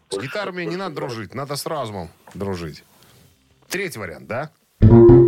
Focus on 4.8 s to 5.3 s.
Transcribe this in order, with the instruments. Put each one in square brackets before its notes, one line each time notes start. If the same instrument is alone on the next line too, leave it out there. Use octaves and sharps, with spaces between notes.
[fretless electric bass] A2
[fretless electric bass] A#2 [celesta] F4
[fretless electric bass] C3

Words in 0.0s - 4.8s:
С гитарами не надо дружить, надо с разумом дружить. Третий вариант, да,